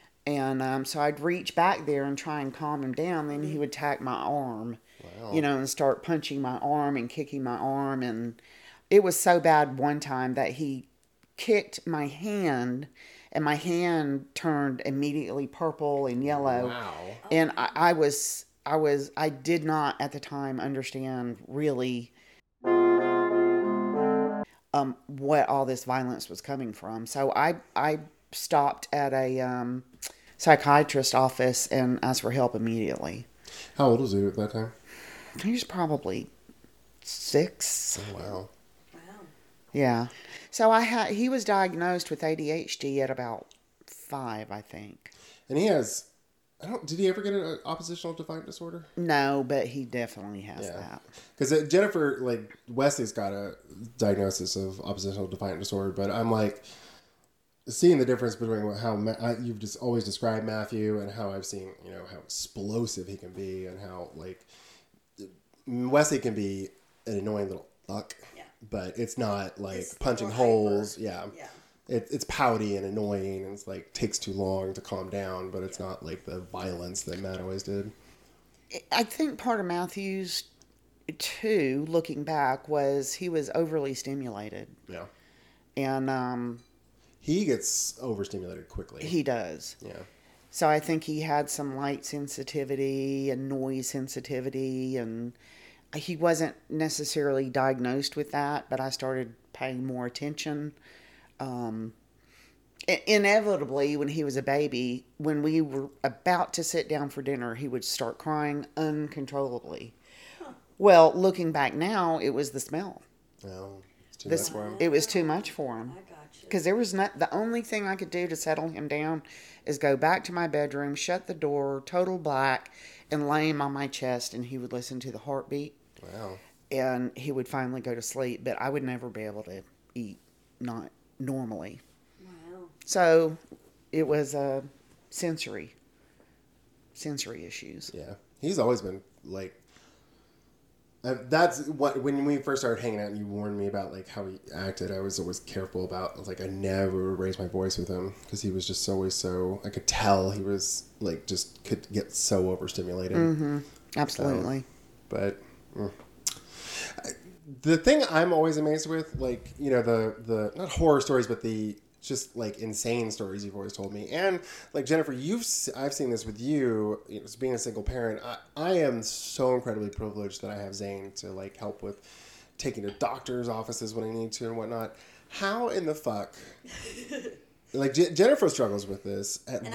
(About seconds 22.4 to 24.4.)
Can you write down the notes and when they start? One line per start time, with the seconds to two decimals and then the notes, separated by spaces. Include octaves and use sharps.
22.64 C3 G#3 B3 F4
22.96 C3 G#3 B3 F4
23.28 C3 G#3 B3 F4
23.60 C3 G#3 B3 F4
23.93 D3 G#3 C4
24.25 D3 G#3 C4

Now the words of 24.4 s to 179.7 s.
um, what all this violence was coming from. So I I stopped at a um, psychiatrist office and asked for help immediately. How old was he at that time? He was probably six. Oh, wow. Wow. Yeah. So I had he was diagnosed with ADHD at about five, I think. And he has. I don't. Did he ever get an uh, oppositional defiant disorder? No, but he definitely has Yeah. that. Because uh, Jennifer, like Wesley's got a diagnosis of oppositional defiant disorder, but I'm like seeing the difference between how Ma- you've just always described Matthew and how I've seen, you know, how explosive he can be and how like Wesley can be an annoying little fuck, Yeah. but it's not like It's punching holes. Yeah. Yeah. It, it's pouty and annoying and it's like takes too long to calm down, but it's not like the violence that Matt always did. I think part of Matthew's too, looking back, was he was overly stimulated, Yeah. and um, He gets overstimulated quickly. he does. yeah. So I think he had some light sensitivity and noise sensitivity, and he wasn't necessarily diagnosed with that, but I started paying more attention. Um, inevitably, when he was a baby, when we were about to sit down for dinner, he would start crying uncontrollably. Well, looking back now, it was the smell. No, it's too This, much for him. it was too much for him I got you. because there was not the only thing I could do to settle him down is go back to my bedroom, shut the door, total black, and lay him on my chest, and he would listen to the heartbeat, Wow. and he would finally go to sleep. But I would never be able to eat not normally. Wow. So it was uh, sensory, sensory issues. Yeah, he's always been like. Uh, that's what when we first started hanging out and you warned me about like how he acted. I was always careful about. Like, I never raised my voice with him because he was just always so. I could tell he was like just could get so overstimulated. Absolutely. but mm. The thing I'm always amazed with, like you know, the the not horror stories, but the just like insane stories you've always told me, and like Jennifer, you've I've seen this with you, you know, being a single parent. I, I am so incredibly privileged that I have Zane to like help with taking to doctors' offices when I need to and whatnot. How in the fuck? like Je- Jennifer struggles with this at And work.